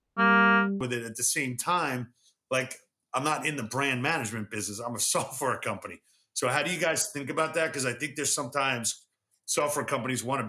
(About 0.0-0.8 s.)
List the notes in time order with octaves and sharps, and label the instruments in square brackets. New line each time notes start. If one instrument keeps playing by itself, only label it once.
[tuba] G3 [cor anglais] A#3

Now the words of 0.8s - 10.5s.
with it at the same time. Like I'm not in the brand management business. I'm a software company. So how do you guys think about that? Because I think there's sometimes software companies want to